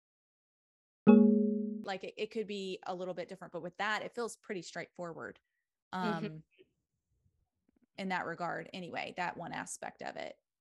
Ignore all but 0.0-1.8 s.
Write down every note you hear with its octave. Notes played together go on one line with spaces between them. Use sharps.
G#3 A#3 G#4 C#5